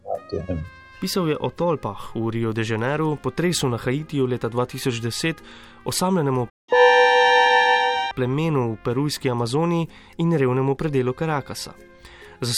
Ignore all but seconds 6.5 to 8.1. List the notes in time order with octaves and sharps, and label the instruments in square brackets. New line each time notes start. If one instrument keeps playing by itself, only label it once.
[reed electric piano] B4 [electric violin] G5 A#5 [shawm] A5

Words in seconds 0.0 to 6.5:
out to him. Pisal je o tolpah v Rio de Janeiro, potresu na Haitiju leta 2010, osamljenemu